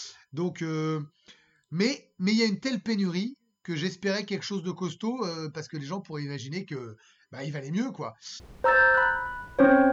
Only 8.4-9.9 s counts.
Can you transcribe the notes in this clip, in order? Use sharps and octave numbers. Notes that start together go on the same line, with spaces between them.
C5 A#5 E6 G6 A6
B5 F#6
C4 C#4 C5 C#5